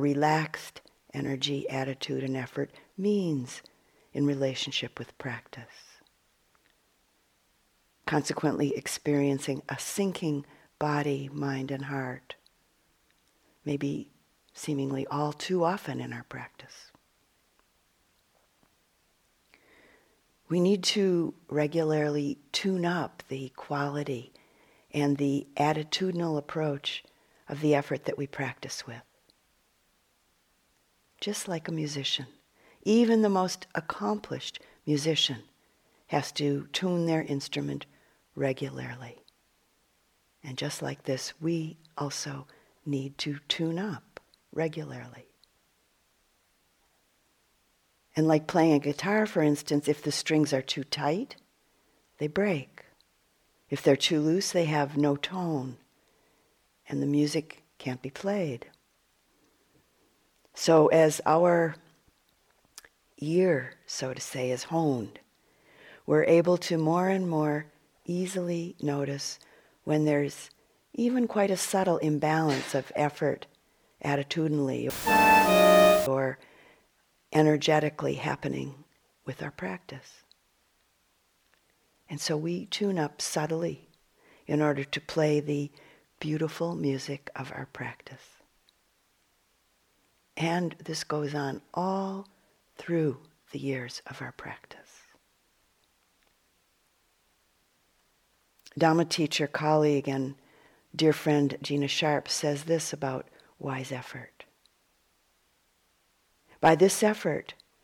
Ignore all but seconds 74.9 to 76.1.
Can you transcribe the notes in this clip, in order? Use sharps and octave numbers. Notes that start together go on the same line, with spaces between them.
G2 D#3 A3 A#3 A5
F#3 G#3 D4 F4 D5 D#5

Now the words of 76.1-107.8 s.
or energetically happening with our practice. And so we tune up subtly in order to play the beautiful music of our practice. And this goes on all through the years of our practice. Dhamma teacher, colleague, and dear friend Gina Sharpe says this about wise effort. By this effort,